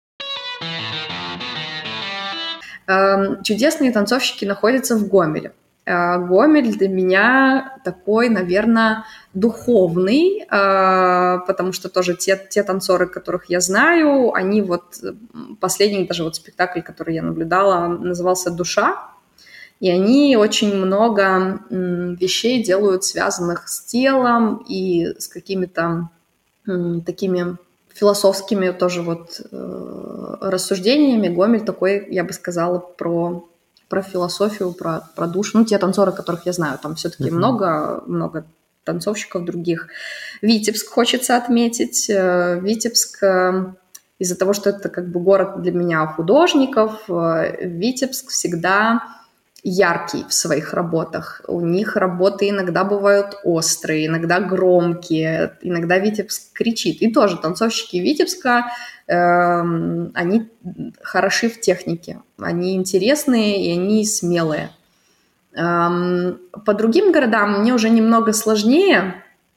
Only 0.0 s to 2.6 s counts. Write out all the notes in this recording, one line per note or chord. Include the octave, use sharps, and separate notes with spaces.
C#5
B4
E3
A2
D#3
F2
B2
D#3
A2
G3
E4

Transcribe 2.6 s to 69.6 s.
Э, чудесные танцовщики находятся в Гомеле. Э, Гомель для меня такой, наверное, духовный, э, потому что тоже те, те танцоры, которых я знаю, они вот, последний даже вот спектакль, который я наблюдала, назывался «Душа», и они очень много вещей делают, связанных с телом и с какими-то такими философскими тоже вот э, рассуждениями. Гомель такой, я бы сказала, про про философию, про, про душу. Ну, те танцоры, которых я знаю, там все-таки uh-huh. много, много танцовщиков других. Витебск хочется отметить. Э, Витебск э, из-за того, что это как бы город для меня художников, э, Витебск всегда яркий в своих работах. У них работы иногда бывают острые, иногда громкие, иногда Витебск кричит. И тоже танцовщики Витебска, э, они хороши в технике, они интересные и они смелые. Э, по другим городам мне уже немного сложнее,